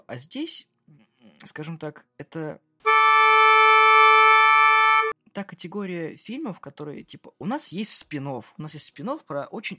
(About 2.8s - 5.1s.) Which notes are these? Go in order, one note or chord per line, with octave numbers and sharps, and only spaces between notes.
A4 D6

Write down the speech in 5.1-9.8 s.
та категория фильмов, которые, типа, у нас есть спин у нас есть спин про очень